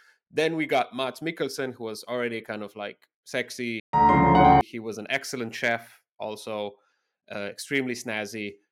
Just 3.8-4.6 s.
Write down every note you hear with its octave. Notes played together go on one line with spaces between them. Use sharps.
D2 A#5
C#3 F3 C6
D2
F#5
C#3 F3 G5